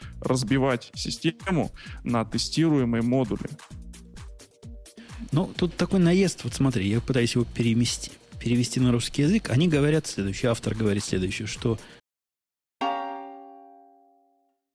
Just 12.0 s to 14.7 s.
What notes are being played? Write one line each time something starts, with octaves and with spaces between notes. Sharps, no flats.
C#4 G4 F5 A#5